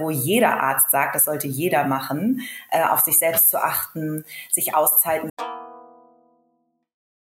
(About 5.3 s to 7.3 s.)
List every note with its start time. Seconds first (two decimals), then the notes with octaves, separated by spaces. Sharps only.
5.39 E3 A#3 B3